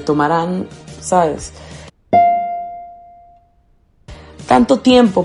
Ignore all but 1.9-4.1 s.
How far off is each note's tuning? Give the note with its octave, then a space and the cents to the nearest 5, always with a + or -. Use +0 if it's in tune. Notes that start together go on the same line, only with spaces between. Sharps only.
F5 +0